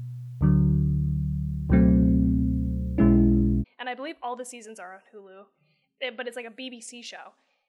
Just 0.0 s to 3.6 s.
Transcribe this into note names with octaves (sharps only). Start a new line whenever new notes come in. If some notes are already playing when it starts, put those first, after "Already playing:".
Already playing: B2
D2 D3 F#3
C#2 B2 F#3 A3 C4
B1 B2 G#3 C#4 E4